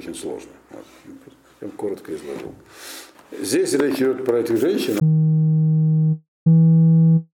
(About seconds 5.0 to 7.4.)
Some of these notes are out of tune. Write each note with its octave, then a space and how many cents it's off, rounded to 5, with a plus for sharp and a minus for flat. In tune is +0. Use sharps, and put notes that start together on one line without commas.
D#3 +15
E3 -20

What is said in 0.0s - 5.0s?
очень сложно. Вот. Я коротко изложил. Здесь речь идет про этих женщин,